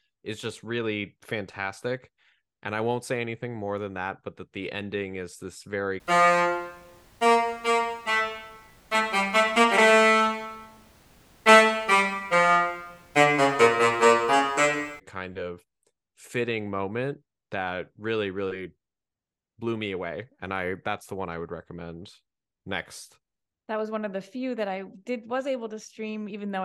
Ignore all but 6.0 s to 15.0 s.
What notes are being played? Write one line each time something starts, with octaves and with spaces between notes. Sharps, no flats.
F3
A#3
A#3
A3
A3
G3
A3
A#3
G3
A3
A3
G3
F3
D3
C#3
A#2
A#2
A#2
C#3
D3